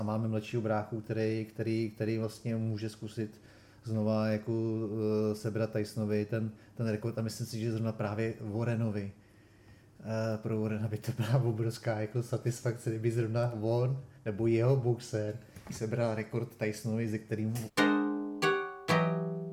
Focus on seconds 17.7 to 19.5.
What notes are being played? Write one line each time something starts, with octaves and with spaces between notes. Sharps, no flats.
G#3 D4 A#4 C5 D#5 F#5
G4 C#5 F#5
E3 F#3 G4 D#5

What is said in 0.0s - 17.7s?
máme mladšího bráchu, který, který, který vlastně může zkusit znova jako uh, sebrat Tysonovi ten, ten rekord a myslím si, že zrovna právě Warrenovi uh, pro Warrena by to byla obrovská jako satisfakce, kdyby zrovna on nebo jeho boxer sebral rekord Tysonovi, ze kterým,